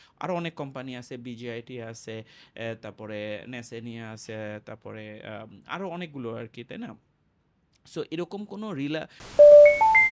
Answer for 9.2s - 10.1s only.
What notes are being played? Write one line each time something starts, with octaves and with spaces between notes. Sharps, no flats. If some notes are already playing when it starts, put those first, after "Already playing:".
D5
D5
C#7
A5
C7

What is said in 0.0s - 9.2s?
আরও অনেক কোম্পানি আছে বিজিআইটি আছে তারপরে নেসেনিয়া আছে তারপরে আরও অনেকগুলো আর কি তাই না? সো এরকম কোনো রিলা